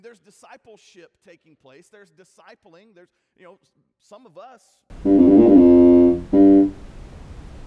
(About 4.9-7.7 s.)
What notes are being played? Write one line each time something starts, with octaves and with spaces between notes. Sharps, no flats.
G2
F2
G2
A#2
G2
F2
G2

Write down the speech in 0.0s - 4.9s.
there's discipleship taking place. There's discipling. There's, you know, some of us